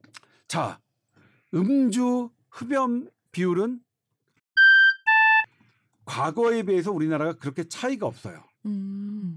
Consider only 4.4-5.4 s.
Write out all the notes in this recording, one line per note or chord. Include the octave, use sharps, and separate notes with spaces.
G6
A5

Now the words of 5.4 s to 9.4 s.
과거에 비해서 우리나라가 그렇게 차이가 없어요. 음.